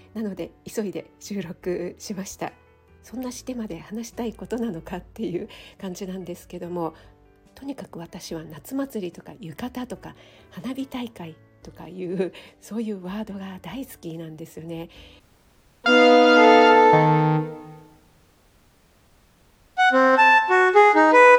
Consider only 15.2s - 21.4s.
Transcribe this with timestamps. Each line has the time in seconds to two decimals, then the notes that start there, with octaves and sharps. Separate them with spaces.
15.86 B3 D#4 F5
16.38 A4
16.93 D#3
19.78 F#5
19.92 C4
20.18 A5
20.50 F#4
20.75 G#4
20.95 D#4
21.13 B4